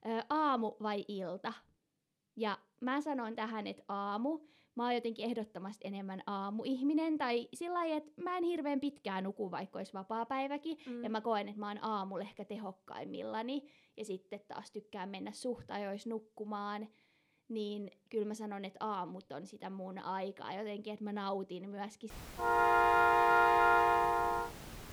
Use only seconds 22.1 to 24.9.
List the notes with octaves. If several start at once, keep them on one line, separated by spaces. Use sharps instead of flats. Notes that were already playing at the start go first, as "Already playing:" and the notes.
F4 G#4 A#4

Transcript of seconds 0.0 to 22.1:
aamu vai ilta? Ja mä sanon tähän, että aamu. Mä oon jotenkin ehdottomasti enemmän aamuihminen, tai sillä lailla, että mä en hirveän pitkään nuku, vaikka olisi vapaa-päiväkin, mm. ja mä koen, että mä oon aamulla ehkä tehokkaimmillani, ja sitten taas tykkään mennä suht ajoissa nukkumaan, niin kyllä mä sanon, että aamut on sitä mun aikaa jotenkin, että mä nautin myöskin